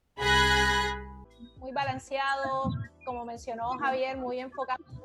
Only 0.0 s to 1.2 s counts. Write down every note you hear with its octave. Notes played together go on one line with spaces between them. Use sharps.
C2 G#4 B5 F#6 G#6 A#6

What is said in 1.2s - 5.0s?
muy balanceado, como mencionó Javier, muy enfocado,